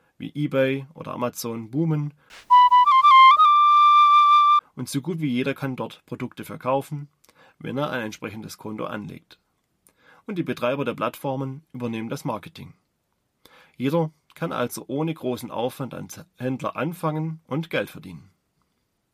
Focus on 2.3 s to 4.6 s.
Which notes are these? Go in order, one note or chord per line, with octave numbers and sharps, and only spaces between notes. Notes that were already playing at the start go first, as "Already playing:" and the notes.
B5
B5
D6
C6
D6
C6
D6
D#6
D6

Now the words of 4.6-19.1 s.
und so gut wie jeder kann dort Produkte verkaufen, wenn er ein entsprechendes Konto anlegt und die Betreiber der Plattformen übernehmen das Marketing. Jeder kann also ohne großen Aufwand als Händler anfangen und Geld verdienen.